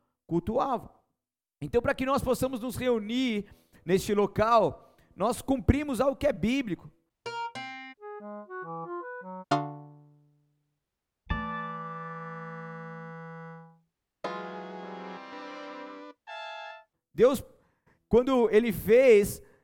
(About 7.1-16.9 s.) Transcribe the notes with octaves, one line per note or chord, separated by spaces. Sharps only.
A#4
C4
G#4
G#3
F#4
E3
F4
B4
F#3
D3 D4 F#4 F5 C6 D#6
E3 A3 D5 A5
E3 F#3 G#3 F4 G#4
G3 C4
D4 B4
E5 F5 G#5 A5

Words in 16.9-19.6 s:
Deus, quando Ele fez